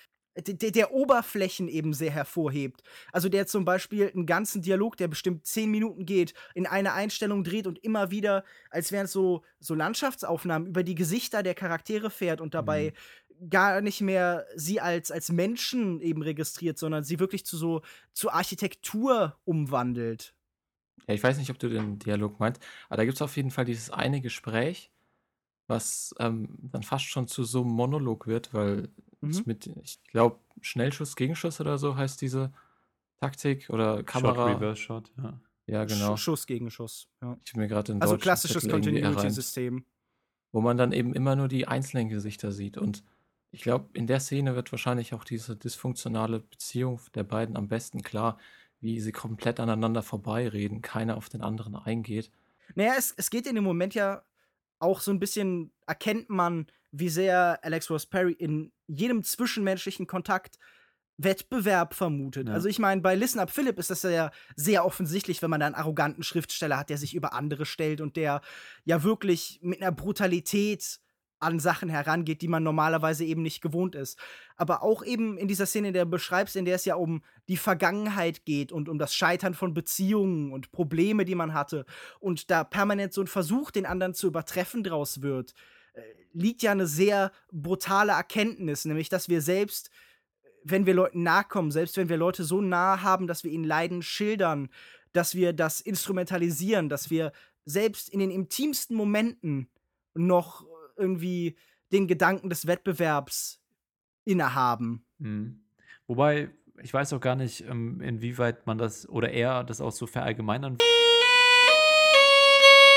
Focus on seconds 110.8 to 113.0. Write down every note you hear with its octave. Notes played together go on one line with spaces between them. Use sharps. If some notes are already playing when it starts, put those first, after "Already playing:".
Already playing: A#4
B4
D#5
C#5
C#5